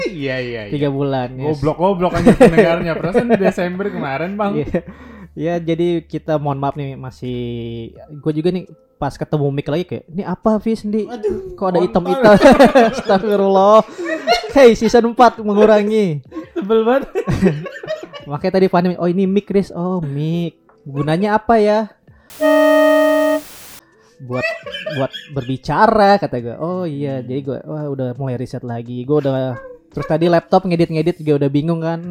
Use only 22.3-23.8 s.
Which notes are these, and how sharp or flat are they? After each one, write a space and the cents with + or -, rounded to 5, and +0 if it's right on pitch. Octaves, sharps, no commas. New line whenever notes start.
D4 +0 D#5 +0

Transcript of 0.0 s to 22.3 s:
Iya, iya, iya. 3 bulan. yes. Goblok goblok aja pendengarnya. Perasaan di Desember kemarin, Bang. Iya. Ya jadi kita mohon maaf nih masih gue juga nih pas ketemu mic lagi kayak ini apa Fis di Aduh, kok ada kontol. hitam-hitam Astagfirullah Hey season 4 mengurangi Sebel banget. Makanya tadi Fani oh ini mic Chris oh mic gunanya apa ya